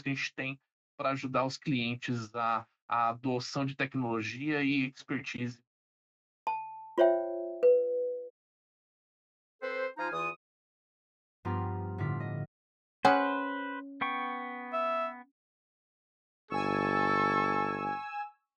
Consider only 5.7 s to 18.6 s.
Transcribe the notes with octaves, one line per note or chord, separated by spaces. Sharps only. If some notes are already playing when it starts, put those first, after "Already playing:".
A5
F4 C5 C#5 E5 G5
B4
C4 A4 B4 C5
F3 D#4 F4 F5 G#5 A#5
E2 E3 F4 D#6
G2 F3 B3 F4 G4 A#5
A2 D3 D4 F4 B6
D#5
C#4 G#4 B4 C5 F#5
B3 G5 C#6
E5
G1 A4 G#5 C#6 E6